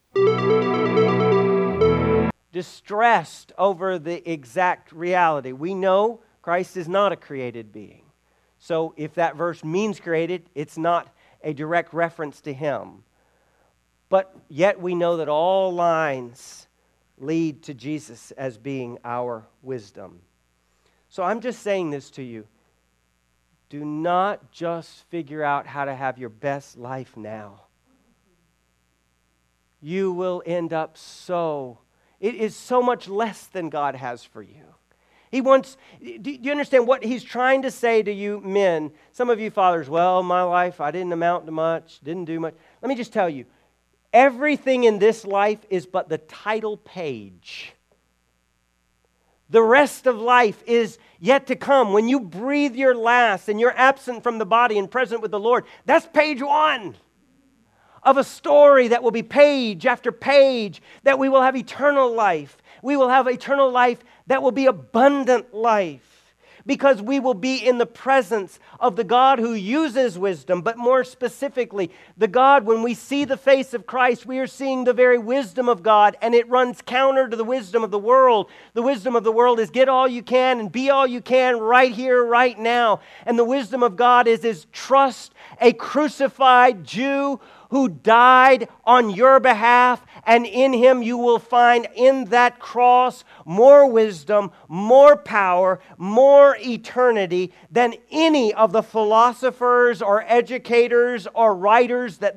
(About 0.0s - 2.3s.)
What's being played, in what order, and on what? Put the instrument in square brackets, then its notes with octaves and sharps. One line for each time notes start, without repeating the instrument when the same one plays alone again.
[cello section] B2 F#3 B3 E4 [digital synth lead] G4
[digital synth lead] A4
G4
A4
G4
A4
G4
A4
G4
A4
G4
[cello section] E2 B2 A3 E4 [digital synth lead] A4